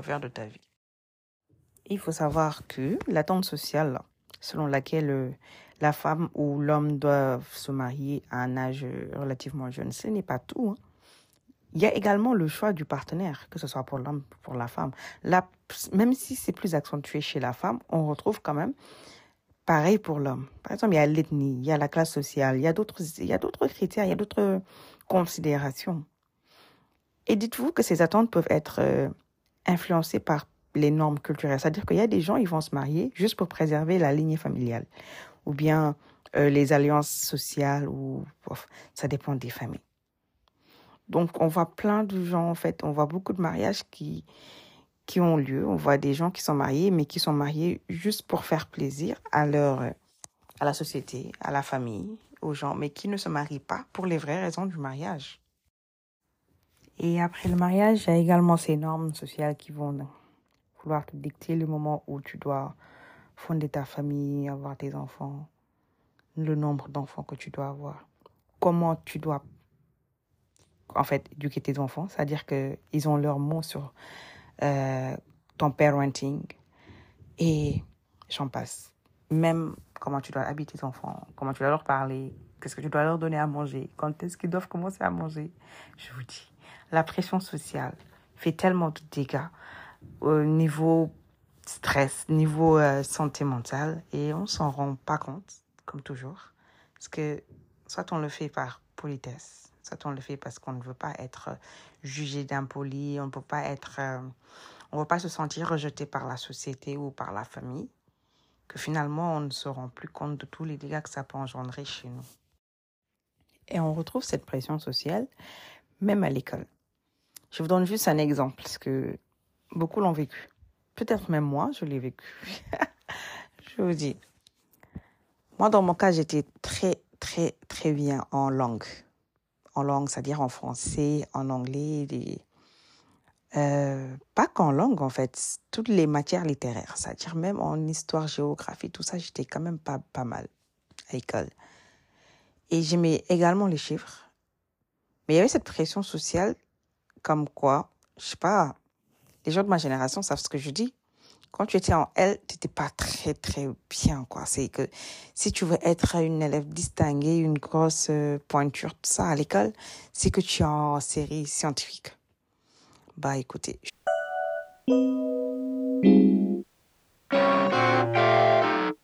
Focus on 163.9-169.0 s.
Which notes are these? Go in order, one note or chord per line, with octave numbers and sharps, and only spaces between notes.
D5 E5 F#5 F#6
C4 B4 D#5
G3 G#3 C4 D#4 F4 G#4
C3 G3 C#4 C#5
A#2 D3 C4 F#4
A3 F4 G4 E5 F5 G5
D#4 A4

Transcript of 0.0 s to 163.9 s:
faire de ta vie. Il faut savoir que l'attente sociale, selon laquelle euh, la femme ou l'homme doivent se marier à un âge relativement jeune. Ce n'est pas tout. Hein. Il y a également le choix du partenaire, que ce soit pour l'homme ou pour la femme. Là, même si c'est plus accentué chez la femme, on retrouve quand même pareil pour l'homme. Par exemple, il y a l'ethnie, il y a la classe sociale, il y a d'autres, critères, il y a d'autres considérations. Et dites-vous que ces attentes peuvent être euh, influencées par les normes culturelles. C'est-à-dire qu'il y a des gens, ils vont se marier juste pour préserver la lignée familiale ou bien euh, les alliances sociales, ou ça dépend des familles. Donc on voit plein de gens, en fait, on voit beaucoup de mariages qui, qui ont lieu. On voit des gens qui sont mariés, mais qui sont mariés juste pour faire plaisir à leur, à la société, à la famille, aux gens, mais qui ne se marient pas pour les vraies raisons du mariage. Et après le mariage, il y a également ces normes sociales qui vont vouloir te dicter le moment où tu dois fonder ta famille, avoir tes enfants, le nombre d'enfants que tu dois avoir, comment tu dois en fait éduquer tes enfants, c'est-à-dire que ils ont leur mot sur euh, ton parenting et j'en passe. Même comment tu dois habiter tes enfants, comment tu dois leur parler, qu'est-ce que tu dois leur donner à manger, quand est-ce qu'ils doivent commencer à manger. Je vous dis, la pression sociale fait tellement de dégâts au niveau stress, niveau euh, santé mentale, et on s'en rend pas compte, comme toujours, parce que soit on le fait par politesse, soit on le fait parce qu'on ne veut pas être jugé d'impoli, on ne peut pas être, euh, on veut pas se sentir rejeté par la société ou par la famille, que finalement on ne se rend plus compte de tous les dégâts que ça peut engendrer chez nous. Et on retrouve cette pression sociale même à l'école. Je vous donne juste un exemple, parce que beaucoup l'ont vécu. Peut-être même moi, je l'ai vécu. je vous dis. Moi, dans mon cas, j'étais très, très, très bien en langue. En langue, c'est-à-dire en français, en anglais. Euh, pas qu'en langue, en fait. Toutes les matières littéraires, c'est-à-dire même en histoire, géographie, tout ça, j'étais quand même pas, pas mal à l'école. Et j'aimais également les chiffres. Mais il y avait cette pression sociale, comme quoi, je sais pas, les gens de ma génération savent ce que je dis. Quand tu étais en L, tu n'étais pas très, très bien, quoi. C'est que si tu veux être une élève distinguée, une grosse euh, pointure, tout ça à l'école, c'est que tu es en série scientifique. Bah, écoutez, je